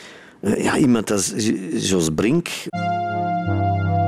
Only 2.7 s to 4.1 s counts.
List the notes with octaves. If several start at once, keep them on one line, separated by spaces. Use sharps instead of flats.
G#2 F3 F5
G#2 F3
G2 E3
G2 E3